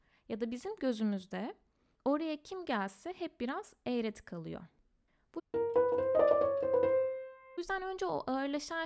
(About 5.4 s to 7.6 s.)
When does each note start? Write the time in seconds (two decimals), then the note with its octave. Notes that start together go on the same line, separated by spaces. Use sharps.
5.54 A#4
5.76 B4
5.92 B4
5.98 C5
6.15 D#5
6.19 D5
6.31 D5
6.41 C#5
6.62 C5
6.74 B4
6.83 C5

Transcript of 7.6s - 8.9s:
yüzden önce o ağırlaşan